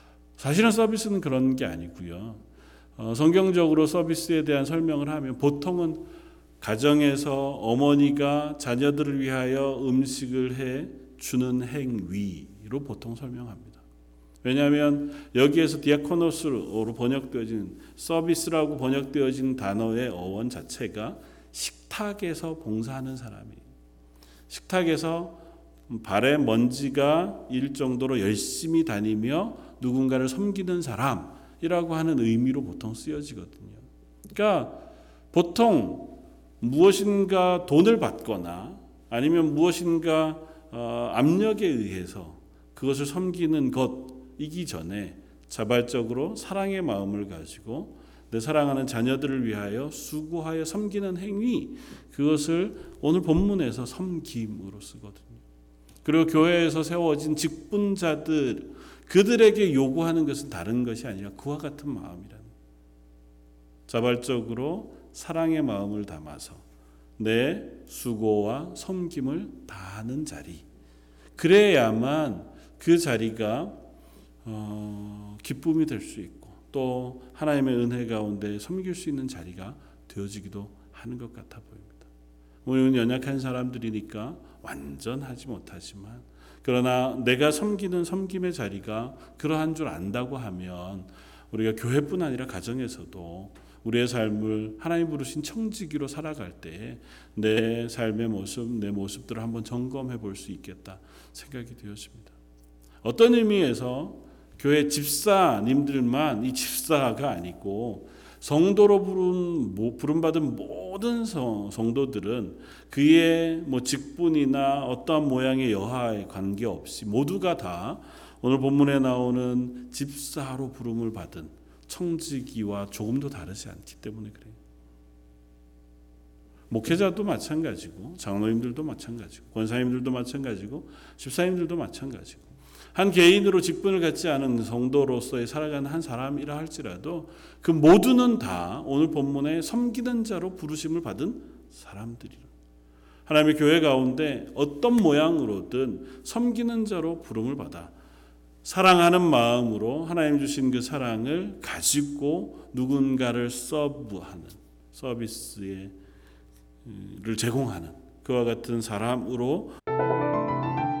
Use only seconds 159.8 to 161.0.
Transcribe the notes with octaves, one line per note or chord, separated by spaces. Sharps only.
C3 A4
B4
E3
B4
D4 D5
A3 C6
C3 B5
E3 A5
D3 G5